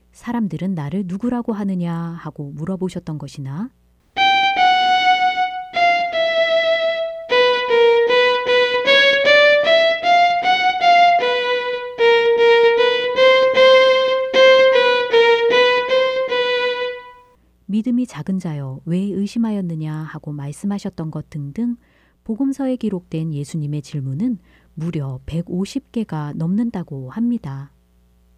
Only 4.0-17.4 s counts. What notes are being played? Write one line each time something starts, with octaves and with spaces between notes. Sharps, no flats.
G5
F#5
F5
E5
B4
A#4
B4
B4
C#5
D5
E5
F5
F#5
F5
B4
A#4
A#4
B4
C5
C5
C5
B4
A#4
B4
C5
B4